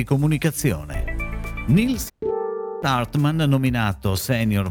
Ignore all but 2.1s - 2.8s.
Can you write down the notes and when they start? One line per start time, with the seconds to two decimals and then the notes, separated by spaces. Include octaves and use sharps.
2.22 A4
2.25 G4
2.29 A#4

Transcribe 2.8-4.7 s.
Hartmann nominato Senior